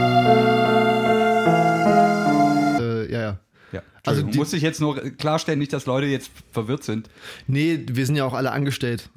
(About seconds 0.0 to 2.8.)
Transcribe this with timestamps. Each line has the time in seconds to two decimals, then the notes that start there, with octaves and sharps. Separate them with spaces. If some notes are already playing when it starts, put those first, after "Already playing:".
Already playing: B1 B2 F5
0.25 A3
0.65 A3
1.06 A3
1.46 E3
1.86 G#3
2.26 D3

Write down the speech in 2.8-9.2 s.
äh, ja, ja. Ja. Also Also die- muss ich jetzt nur klarstellen, nicht, dass Leute jetzt verwirrt sind. Nee, wir sind ja auch alle angestellt.